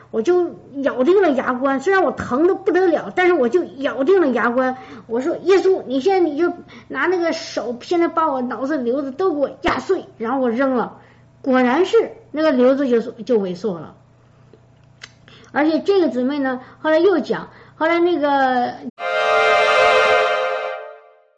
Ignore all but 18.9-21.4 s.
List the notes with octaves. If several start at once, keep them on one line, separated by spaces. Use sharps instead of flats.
A4 C5 D5 D#5 F5 G5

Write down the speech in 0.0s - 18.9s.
我就咬定了牙关，虽然我疼的不得了，但是我就咬定了牙关。我说耶稣，你现在你就拿那个手，现在把我脑子瘤子都给我压碎，然后我扔了。果然是那个瘤子就就萎缩了。而且这个姊妹呢，后来又讲，后来那个，